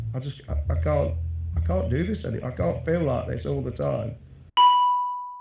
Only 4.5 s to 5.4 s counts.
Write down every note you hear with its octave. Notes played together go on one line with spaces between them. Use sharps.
B5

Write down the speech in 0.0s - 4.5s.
I just I, I can't I can't do this anymore. I can't feel like this all the time.